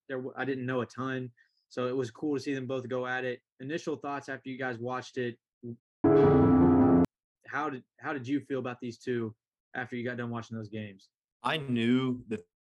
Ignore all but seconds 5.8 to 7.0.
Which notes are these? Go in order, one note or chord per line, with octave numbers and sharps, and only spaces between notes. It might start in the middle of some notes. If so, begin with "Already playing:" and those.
D3 E4 G#4
F2
F2
F3
F2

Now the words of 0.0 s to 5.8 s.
There I didn't know a ton, so it was cool to see them both go at it. Initial thoughts after you guys watched it